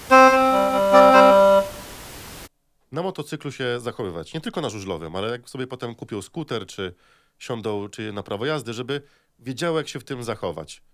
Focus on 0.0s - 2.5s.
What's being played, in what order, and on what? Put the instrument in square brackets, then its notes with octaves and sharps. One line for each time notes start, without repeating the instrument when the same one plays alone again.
[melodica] C4 C5
C4
G3
G3
C4 D5
G3 C5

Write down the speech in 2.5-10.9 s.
na motocyklu się zachowywać. Nie tylko na żużlowym, ale jak sobie potem kupią skuter, czy siądą, czy na prawo jazdy, żeby wiedziały, jak się w tym zachować.